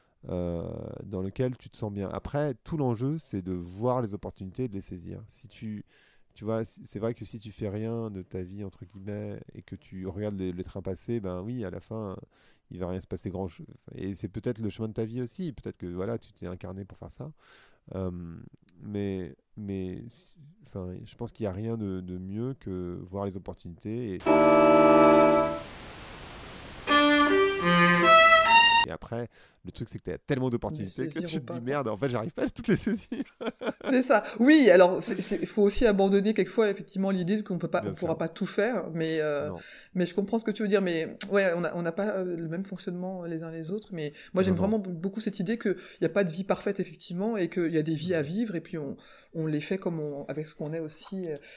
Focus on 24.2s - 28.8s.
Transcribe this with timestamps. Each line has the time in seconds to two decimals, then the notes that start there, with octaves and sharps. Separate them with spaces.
24.27 D#2 D4 E4
26.87 D4
27.29 G4
27.63 F3
28.05 E5
28.48 A#5